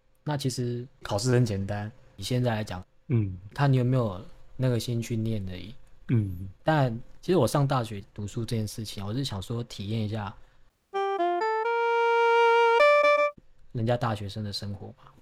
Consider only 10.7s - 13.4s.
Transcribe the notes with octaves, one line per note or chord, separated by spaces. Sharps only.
G4
F4
A4
A#4
D5
D5
D5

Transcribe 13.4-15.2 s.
人家大学生的生活嘛。